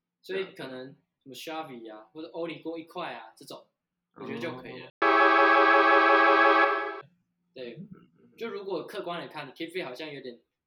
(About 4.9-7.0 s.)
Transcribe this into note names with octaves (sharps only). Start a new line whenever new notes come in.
E4 G4 G#4 C#5